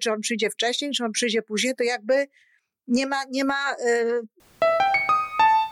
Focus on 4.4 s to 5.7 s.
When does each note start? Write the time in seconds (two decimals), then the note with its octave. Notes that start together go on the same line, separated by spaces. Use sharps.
4.62 E5
4.80 G5
4.94 C#7
5.09 D#6
5.39 A5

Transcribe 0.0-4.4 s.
Czy on przyjdzie wcześniej, czy on przyjdzie później, to jakby nie ma, nie ma y,